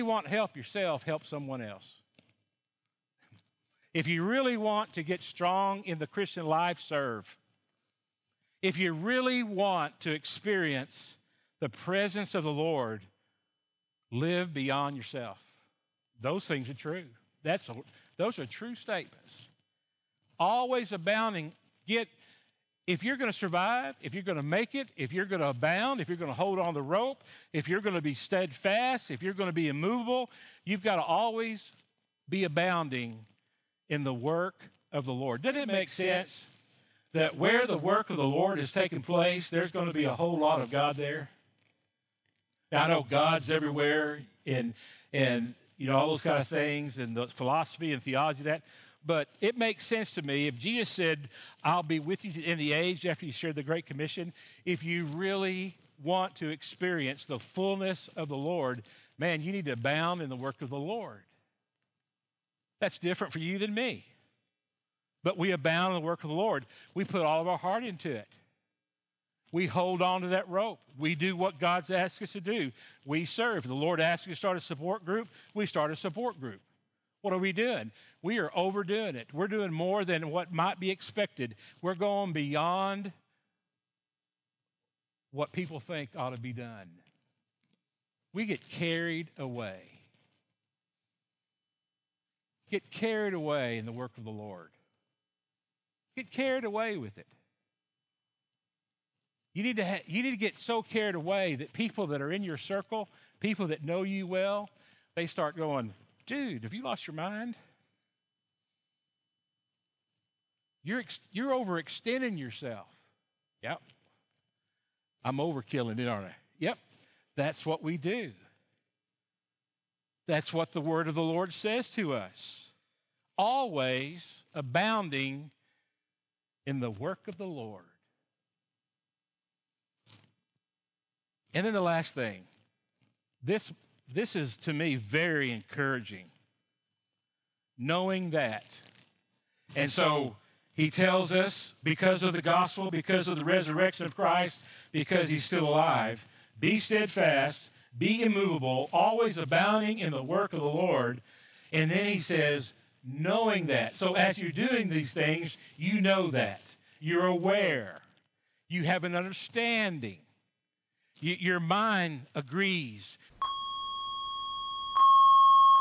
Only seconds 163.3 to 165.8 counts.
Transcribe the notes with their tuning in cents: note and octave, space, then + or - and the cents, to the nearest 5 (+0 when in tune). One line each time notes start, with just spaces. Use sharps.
C#6 -20
C#6 -35